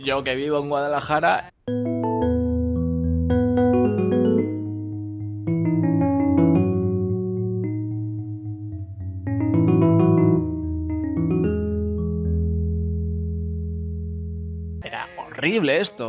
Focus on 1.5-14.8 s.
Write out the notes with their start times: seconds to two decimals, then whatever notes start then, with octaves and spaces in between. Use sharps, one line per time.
1.68 A2 B3 B4
1.85 E4 E5
1.95 A2
2.03 A4 A5
2.22 E2 B3 B4
2.49 E2
2.76 E3
3.04 E2
3.30 G#2 B3 B4
3.57 G#2 B3 B4
3.73 F#4
3.85 G#2 G#3 G#4
3.98 F#3 F#4
4.11 G#2 B3 B4
4.25 A3 A4
4.38 G#2 D#4
4.66 G#2
4.93 G#2
5.20 G#2
5.47 A2 E3 E4
5.65 D#4
5.74 A2
5.83 C#4
6.01 F#2 C#4
6.20 D#4
6.28 F#2
6.38 E3 E4
6.55 G#2 F#3 F#4
6.83 G#2
7.10 A2
7.37 A2
7.64 A2 D#4
7.91 A2
8.18 G#2
8.46 G#2
8.73 F#2
9.00 F#2
9.27 A2 C#4
9.41 D#4
9.54 A2 E3 E4
9.67 F#3 F#4
9.82 G#2 E3 E4
10.00 F#3 F#4
10.08 G#2
10.18 D#4
10.35 E2
10.63 E2
10.90 G#2 D#4
11.04 C#4
11.17 G#2 E3 E4
11.31 F#3 F#4
11.44 E2 G#3 G#4
11.71 E2
11.98 E3
12.26 E2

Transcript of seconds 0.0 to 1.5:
yo que vivo en Guadalajara